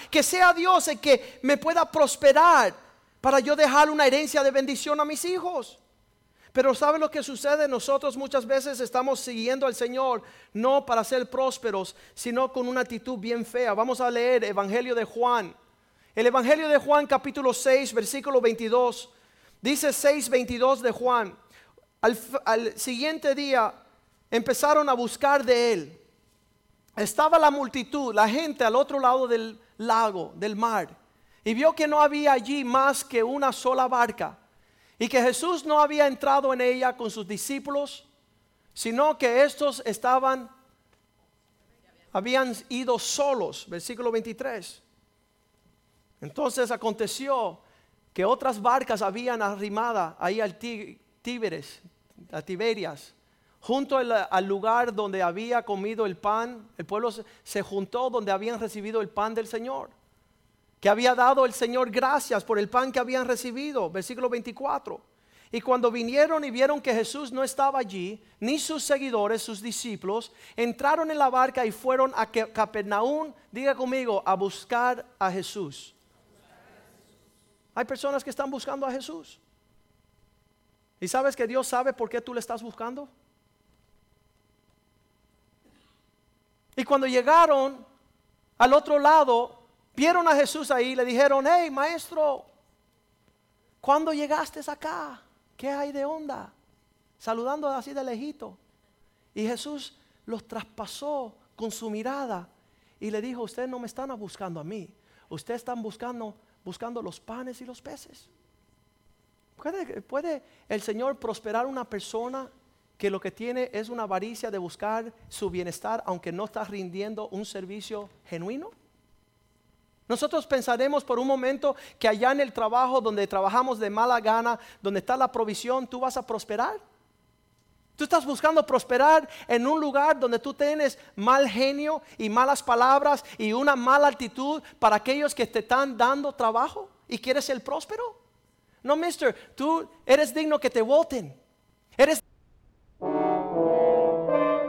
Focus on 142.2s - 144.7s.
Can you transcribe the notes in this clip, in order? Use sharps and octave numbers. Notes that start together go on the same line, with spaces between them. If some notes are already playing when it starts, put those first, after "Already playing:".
D3 F#3 D4 D#4 G4
D2 A#2 E3
D4 C5 D5 D#5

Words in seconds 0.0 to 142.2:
que sea Dios el que me pueda prosperar para yo dejar una herencia de bendición a mis hijos. Pero ¿sabe lo que sucede? Nosotros muchas veces estamos siguiendo al Señor no para ser prósperos, sino con una actitud bien fea. Vamos a leer Evangelio de Juan, el Evangelio de Juan capítulo 6, versículo 22, dice 6, 22 de Juan. Al, al siguiente día empezaron a buscar de él. Estaba la multitud, la gente al otro lado del lago, del mar, y vio que no había allí más que una sola barca, y que Jesús no había entrado en ella con sus discípulos, sino que estos estaban, habían ido solos, versículo 23. Entonces aconteció que otras barcas habían arrimada ahí al Tíberes, a Tiberias, junto al, lugar donde había comido el pan. El pueblo se, juntó donde habían recibido el pan del Señor. Que había dado el Señor gracias por el pan que habían recibido. Versículo 24. Y cuando vinieron y vieron que Jesús no estaba allí, ni sus seguidores, sus discípulos, entraron en la barca y fueron a Capernaum, diga conmigo, a buscar a Jesús. Hay personas que están buscando a Jesús. ¿Y sabes que Dios sabe por qué tú le estás buscando? Y cuando llegaron al otro lado, vieron a Jesús ahí y le dijeron, hey maestro, ¿cuándo llegaste acá? ¿Qué hay de onda? Saludando así de lejito. Y Jesús los traspasó con su mirada y le dijo, ustedes no me están buscando a mí, ustedes están buscando buscando los panes y los peces. ¿Puede, ¿Puede, el Señor prosperar una persona que lo que tiene es una avaricia de buscar su bienestar aunque no está rindiendo un servicio genuino? Nosotros pensaremos por un momento que allá en el trabajo donde trabajamos de mala gana, donde está la provisión, tú vas a prosperar. Tú estás buscando prosperar en un lugar donde tú tienes mal genio y malas palabras y una mala actitud para aquellos que te están dando trabajo y quieres ser próspero. No, mister, tú eres digno que te voten. Eres